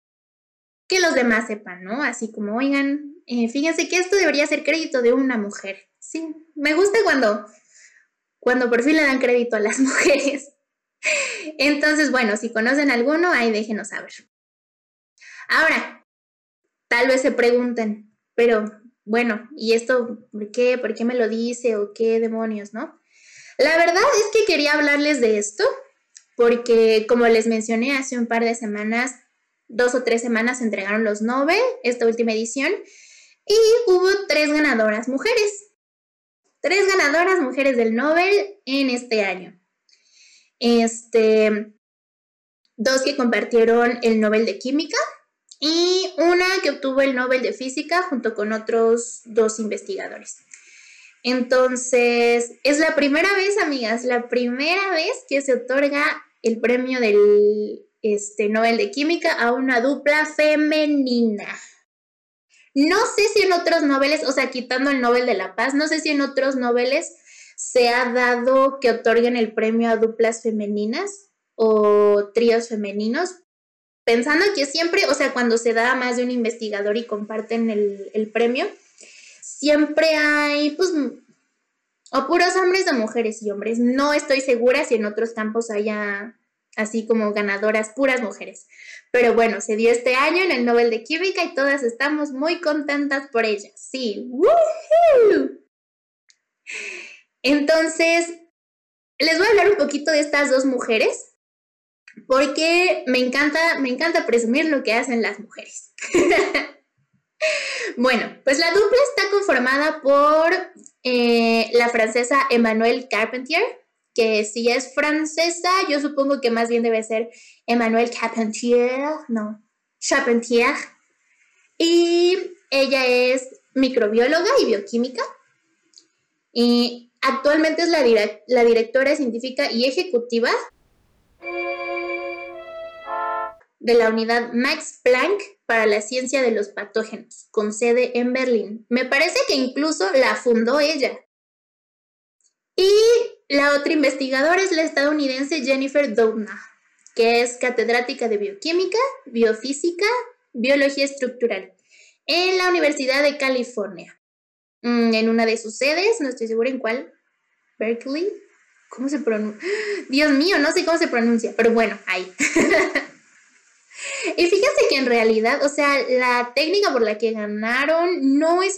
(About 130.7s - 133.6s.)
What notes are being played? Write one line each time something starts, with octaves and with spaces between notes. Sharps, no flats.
F4 C#5 D7
E5
C#4 F4 A4